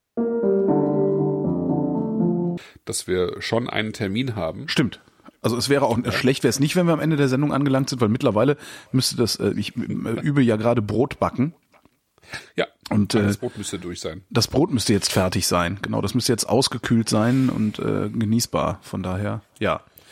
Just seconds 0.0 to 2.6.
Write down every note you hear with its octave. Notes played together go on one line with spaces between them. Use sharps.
A#3
G3
D3
G3
D3
F2
D3
A3
F3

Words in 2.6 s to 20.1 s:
dass wir schon einen Termin haben. Stimmt. Also es wäre auch schlecht, wäre es nicht, wenn wir am Ende der Sendung angelangt sind, weil mittlerweile müsste das, äh, ich äh, übe ja gerade Brot backen. Ja. Und, äh, das Brot müsste durch sein. Das Brot müsste jetzt fertig sein. Genau, das müsste jetzt ausgekühlt sein und äh, genießbar. Von daher, ja.